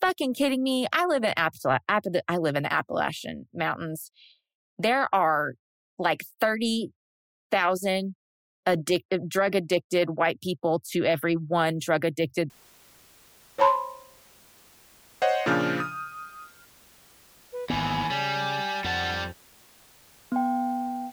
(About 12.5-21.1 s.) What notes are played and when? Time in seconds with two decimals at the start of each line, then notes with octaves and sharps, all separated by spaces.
13.58 C5 C#5 A5 B5 C6
15.22 C5 C#5 D#5 F#5
15.46 A#2 C#3 F3 D4 F6 G6
15.80 D#6
17.53 B4
17.70 G#1 D#2 E3 B3 G#5
18.10 C#3 G3
18.84 F2 G3 F#5 A5
20.32 B3 G5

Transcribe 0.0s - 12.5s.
fucking kidding me? I live in Appala- App- I live in the Appalachian mountains. There are like 30,000 addicted, drug addicted white people to every one drug addicted